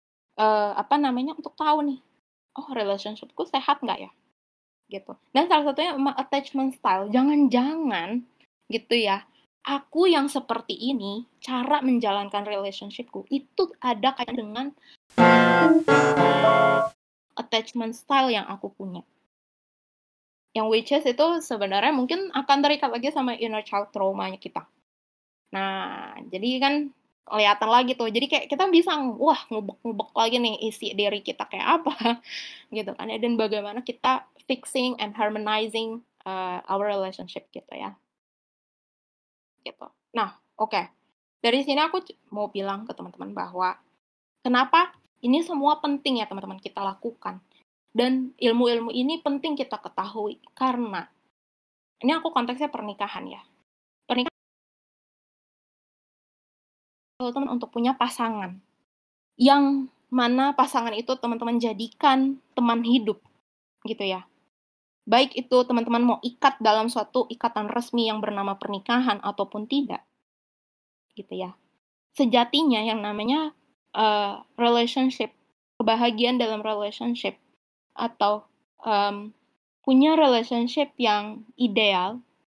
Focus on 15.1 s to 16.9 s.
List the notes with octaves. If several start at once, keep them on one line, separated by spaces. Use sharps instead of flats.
B2 F3 A3 A#3
D#4 E4
B2 D3 C#4 A4
C#3 F3 A3
E5 C#6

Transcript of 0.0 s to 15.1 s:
uh, apa namanya untuk tahu nih oh relationshipku sehat nggak ya? Gitu. Dan salah satunya attachment style. Jangan-jangan gitu ya aku yang seperti ini, cara menjalankan relationshipku itu ada kayak dengan